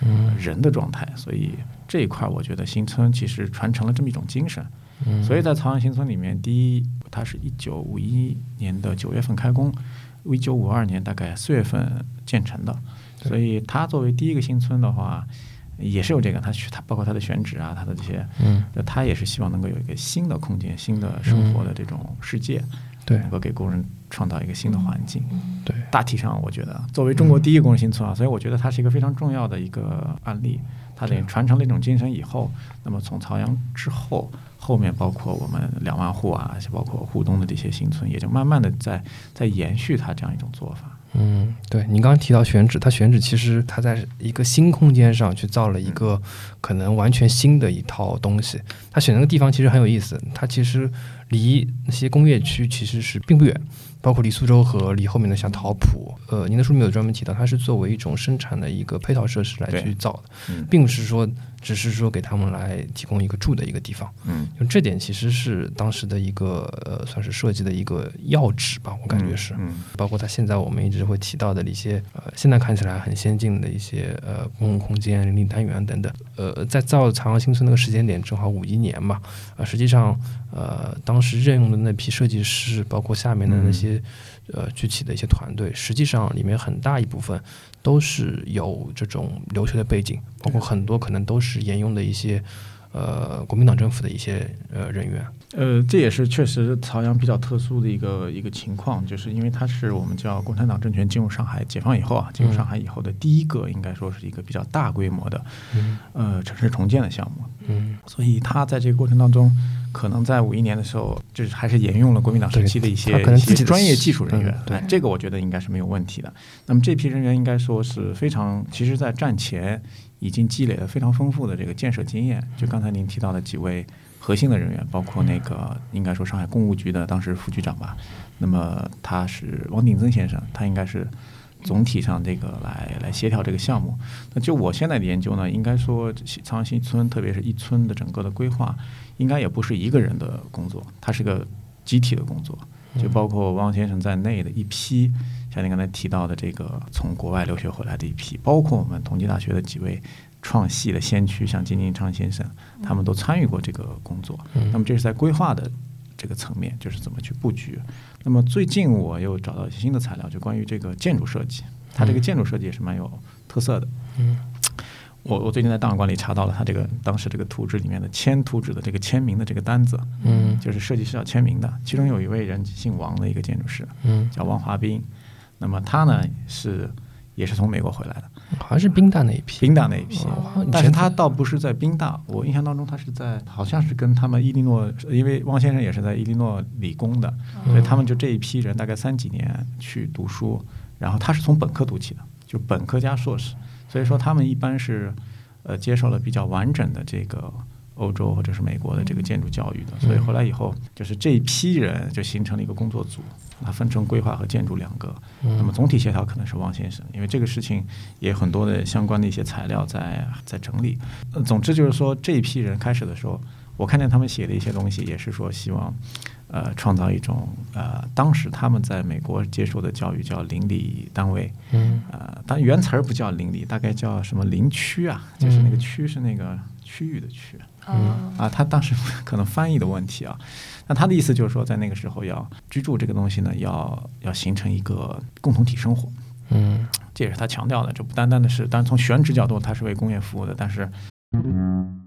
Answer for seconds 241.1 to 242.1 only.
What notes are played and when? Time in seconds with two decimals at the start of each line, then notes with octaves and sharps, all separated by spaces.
241.34 A#2
241.39 E3
241.44 C3
241.50 F#2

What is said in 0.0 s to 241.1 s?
人的状态。所以这一块儿，我觉得新村其实传承了这么一种精神。所以在朝阳新村里面，第一，它是一九五一年的九月份开工。一九五二年大概四月份建成的，所以它作为第一个新村的话，也是有这个，它它包括它的选址啊，它的这些，嗯，它也是希望能够有一个新的空间、新的生活的这种世界，对，能够给工人创造一个新的环境。对，大体上我觉得，作为中国第一个工人新村啊，所以我觉得它是一个非常重要的一个案例。它等于传承了一种精神以后，那么从朝阳之后。后面包括我们两万户啊，包括沪东的这些新村，也就慢慢的在在延续它这样一种做法。嗯，对，你刚刚提到选址，它选址其实它在一个新空间上去造了一个可能完全新的一套东西。它选那个地方其实很有意思，它其实离那些工业区其实是并不远。包括离苏州和离后面的像桃浦，呃，您的书里面有专门提到，它是作为一种生产的一个配套设施来去造的，并不是说只是说给他们来提供一个住的一个地方。嗯，就这点其实是当时的一个呃，算是设计的一个要旨吧，我感觉是。嗯，包括它现在我们一直会提到的一些呃，现在看起来很先进的一些呃公共空间、邻里单元等等。呃，在造长阳新村那个时间点正好五一年嘛，呃，实际上呃，当时任用的那批设计师，包括下面的那些。呃，具体的一些团队，实际上里面很大一部分都是有这种留学的背景，包括很多可能都是沿用的一些呃国民党政府的一些呃人员。呃，这也是确实朝阳比较特殊的一个一个情况，就是因为它是我们叫共产党政权进入上海解放以后啊，进入上海以后的第一个，应该说是一个比较大规模的呃城市重建的项目。嗯，所以它在这个过程当中。可能在五一年的时候，就是还是沿用了国民党时期的一些一些专业技术人员，对这个我觉得应该是没有问题的。那么这批人员应该说是非常，其实在战前已经积累了非常丰富的这个建设经验。就刚才您提到的几位核心的人员，包括那个应该说上海公务局的当时副局长吧，那么他是汪定增先生，他应该是总体上这个来来协调这个项目。那就我现在的研究呢，应该说朝阳新村，特别是一村的整个的规划，应该也不是一个人的工作，它是个集体的工作，就包括汪先生在内的一批。像您刚才提到的这个从国外留学回来的一批，包括我们同济大学的几位创系的先驱，像金金昌先生，他们都参与过这个工作。那么这是在规划的这个层面，就是怎么去布局。那么最近我又找到一些新的材料，就关于这个建筑设计，它这个建筑设计也是蛮有特色的。嗯，我我最近在档案馆里查到了他这个当时这个图纸里面的签图纸的这个签名的这个单子，嗯，就是设计师要签名的，其中有一位人姓王的一个建筑师，嗯，叫王华斌。那么他呢是也是从美国回来的，好像是宾大那一批，宾大那一批，哦但是他倒不是在宾大，我印象当中他是在好像是跟他们伊利诺，因为汪先生也是在伊利诺理工的，所以他们就这一批人大概三几年去读书，然后他是从本科读起的，就本科加硕士，所以说他们一般是呃接受了比较完整的这个。欧洲或者是美国的这个建筑教育的，所以后来以后就是这一批人就形成了一个工作组，它分成规划和建筑两个。那么总体协调可能是汪先生，因为这个事情也很多的相关的一些材料在在整理。呃总之就是说这一批人开始的时候，我看见他们写的一些东西，也是说希望呃创造一种呃当时他们在美国接受的教育叫邻里单位，嗯呃，但原词儿不叫邻里，大概叫什么林区啊，就是那个区是那个区域的区。嗯啊，他当时 可能翻译的问题啊，那他的意思就是说，在那个时候要居住这个东西呢，要要形成一个共同体生活，嗯。这也是他强调的，就不单单的是，当然从选址角度，它是为工业服务的，但是